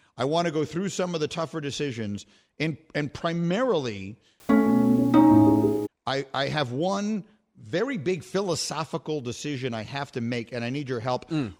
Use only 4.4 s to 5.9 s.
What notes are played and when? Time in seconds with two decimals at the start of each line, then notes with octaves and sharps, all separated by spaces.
4.49 A3 C#4
4.66 B2
4.82 B2
4.98 C#4
5.14 C#4 D#4
5.30 A2
5.47 G#4
5.63 G#4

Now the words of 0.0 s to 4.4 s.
I want to go through some of the tougher decisions, and and primarily,